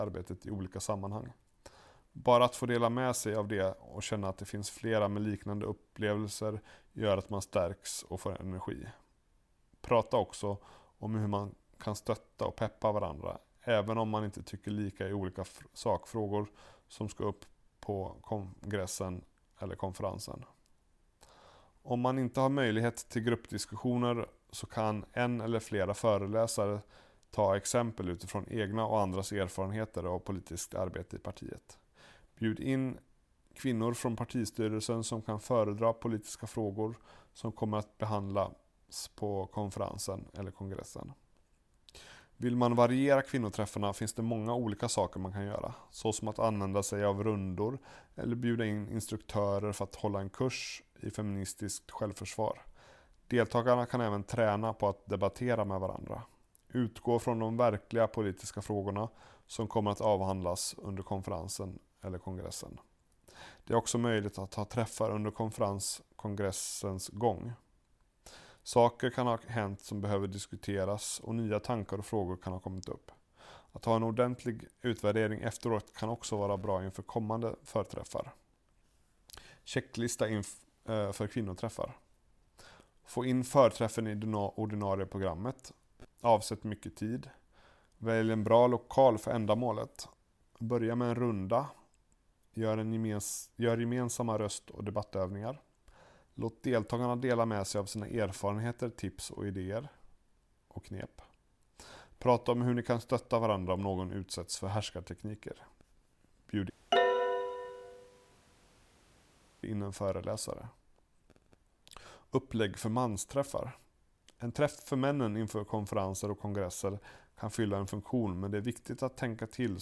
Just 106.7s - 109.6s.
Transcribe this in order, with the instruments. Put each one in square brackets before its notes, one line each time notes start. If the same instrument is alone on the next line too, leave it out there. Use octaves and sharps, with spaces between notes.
[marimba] G4 C5 [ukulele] B4 F5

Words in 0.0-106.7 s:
arbetet i olika sammanhang. Bara att få dela med sig av det och känna att det finns flera med liknande upplevelser gör att man stärks och får energi. Prata också om hur man kan stötta och peppa varandra, även om man inte tycker lika i olika sakfrågor som ska upp på kongressen eller konferensen. Om man inte har möjlighet till gruppdiskussioner så kan en eller flera föreläsare ta exempel utifrån egna och andras erfarenheter av politiskt arbete i partiet. Bjud in kvinnor från partistyrelsen som kan föredra politiska frågor som kommer att behandlas på konferensen eller kongressen. Vill man variera kvinnoträffarna finns det många olika saker man kan göra. Såsom att använda sig av rundor eller bjuda in instruktörer för att hålla en kurs i feministiskt självförsvar. Deltagarna kan även träna på att debattera med varandra. Utgå från de verkliga politiska frågorna som kommer att avhandlas under konferensen eller kongressen. Det är också möjligt att ha träffar under konferens kongressens gång. Saker kan ha hänt som behöver diskuteras och nya tankar och frågor kan ha kommit upp. Att ha en ordentlig utvärdering efteråt kan också vara bra inför kommande förträffar. Checklista inf eh, för kvinnoträffar. Få in förträffen i det ordinarie programmet. Avsätt mycket tid. Välj en bra lokal för ändamålet. Börja med en runda. Gör, en gemens gör gemensamma röst och debattövningar. Låt deltagarna dela med sig av sina erfarenheter, tips och idéer och knep. Prata om hur ni kan stötta varandra om någon utsätts för härskartekniker. Bjud